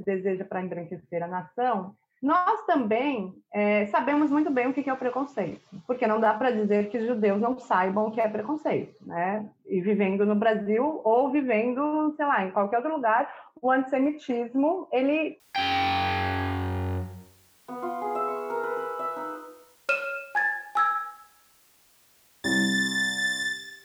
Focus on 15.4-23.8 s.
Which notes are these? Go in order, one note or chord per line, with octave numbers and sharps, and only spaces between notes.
F#2 G5
B3
F4
G#4
E5
C#6
A#4
B4
B4
E5
D#4
C#5 F6 D#7 E7
G#5 G#6 A6
G#5 E6 G#6
C2 A6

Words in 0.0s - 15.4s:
deseja para embranquecer a nação, nós também é, sabemos muito bem o que é o preconceito, porque não dá para dizer que os judeus não saibam o que é preconceito, né? E vivendo no Brasil ou vivendo, sei lá, em qualquer outro lugar, o antissemitismo ele